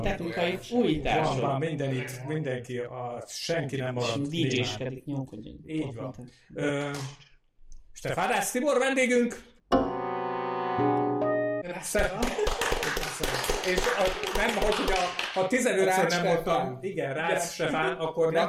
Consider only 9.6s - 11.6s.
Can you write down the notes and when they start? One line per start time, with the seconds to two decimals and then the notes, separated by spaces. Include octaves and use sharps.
9.72 F#2 C3 F#3 B3 C4 F4
10.78 B2 D4 G#4
11.22 D#5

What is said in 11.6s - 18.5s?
Szef- És a, nem, hogy a, ha 15-ször Rácz nem mondtam, igen, Rácz Stefán, akkor nem